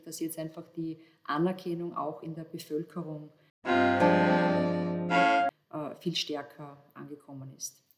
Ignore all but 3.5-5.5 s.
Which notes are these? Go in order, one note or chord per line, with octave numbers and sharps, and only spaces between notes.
G2 C3 C4 F4 D#5
F3 G#3 D4 D5
A2 C#4 F5